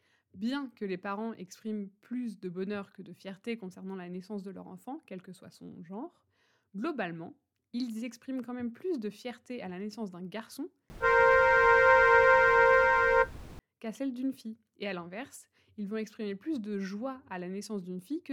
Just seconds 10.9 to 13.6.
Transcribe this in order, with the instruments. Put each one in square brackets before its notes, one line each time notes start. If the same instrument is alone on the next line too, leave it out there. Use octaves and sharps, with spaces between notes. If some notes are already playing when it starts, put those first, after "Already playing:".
[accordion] A#4 C5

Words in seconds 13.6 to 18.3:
qu'à celle d'une fille. Et à l'inverse, ils vont exprimer plus de joie à la naissance d'une fille que